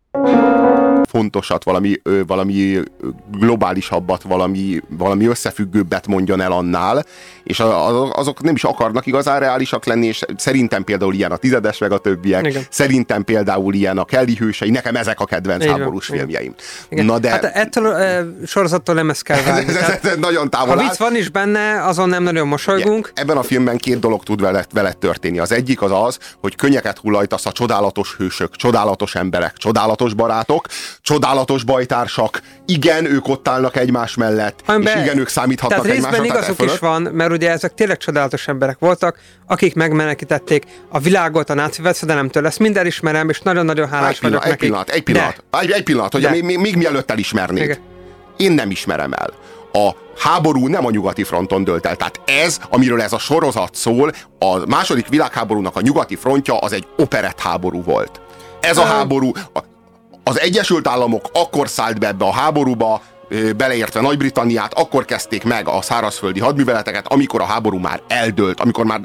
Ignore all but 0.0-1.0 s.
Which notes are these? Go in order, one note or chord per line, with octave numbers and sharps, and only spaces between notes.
C#4
B3
A#3
B3
C#4
B3
C#4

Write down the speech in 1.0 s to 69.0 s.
fontosat, valami, valami globálisabbat, valami, valami összefüggőbbet mondjon el annál, és azok nem is akarnak igazán reálisak lenni, és szerintem például ilyen a tizedes, meg a többiek, Igen. szerintem például ilyen a Kelly hősei, nekem ezek a kedvenc van, háborús igen. filmjeim. Igen. Na de Hát ettől a sorozattól nem ezt kell várni. ez, ez, Tehát, ez nagyon távol ha vicc van is benne, azon nem nagyon mosolygunk. Ebben a filmben két dolog tud veled, veled történni. Az egyik az az, hogy könnyeket hullajtasz a csodálatos hősök, csodálatos emberek, csodálatos barátok, csodálatos bajtársak. Igen, ők ott állnak egymás mellett, Amiben- és igen, ők számíthatnak Tehát egymásra. igazuk e is van, mert ugye ezek tényleg csodálatos emberek voltak, akik megmenekítették a világot a náci veszedelemtől. Ezt mind elismerem, és nagyon-nagyon hálás egy pillanat, vagyok egy nekik. pillanat, egy pillanat, egy, egy pillanat, hogy De. még, még, még mielőtt elismernéd. Igen. Én nem ismerem el. A háború nem a nyugati fronton dölt el. Tehát ez, amiről ez a sorozat szól, a második világháborúnak a nyugati frontja az egy operett háború volt. Ez a háború, az Egyesült Államok akkor szállt be ebbe a háborúba, beleértve Nagy-Britanniát, akkor kezdték meg a szárazföldi hadműveleteket, amikor a háború már eldőlt, amikor már